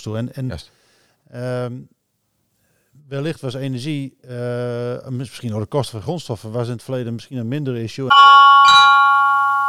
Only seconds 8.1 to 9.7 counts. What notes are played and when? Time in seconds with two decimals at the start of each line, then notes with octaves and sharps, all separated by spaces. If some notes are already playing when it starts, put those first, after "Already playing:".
Already playing: G#5 C#6 F6 F#7
8.65 G#5 C#6 F6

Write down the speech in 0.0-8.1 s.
toe. En, en Juist. Wellicht was energie, eh, misschien door de kosten van grondstoffen, was in het verleden misschien een minder issue.